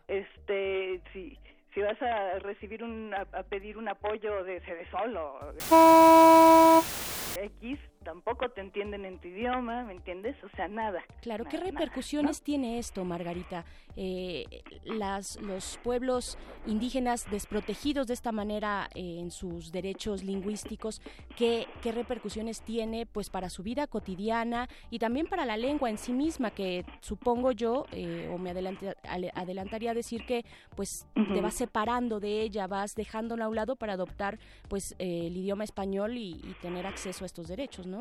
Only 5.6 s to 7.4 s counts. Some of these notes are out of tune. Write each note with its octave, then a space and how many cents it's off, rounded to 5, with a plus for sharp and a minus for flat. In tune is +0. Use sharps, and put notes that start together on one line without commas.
E4 -20